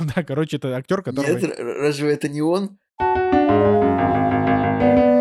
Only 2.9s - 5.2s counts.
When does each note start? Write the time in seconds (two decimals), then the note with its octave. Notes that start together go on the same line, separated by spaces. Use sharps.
2.99 F#4 A5
3.15 F#4
3.32 D4 F#5
3.46 G#2 F5
3.59 D5
3.65 G#3
3.73 F5
3.82 F#2
3.98 G#1
4.15 G#1
4.31 G#1
4.47 G#1
4.63 G#1
4.80 B3 D5
4.97 B3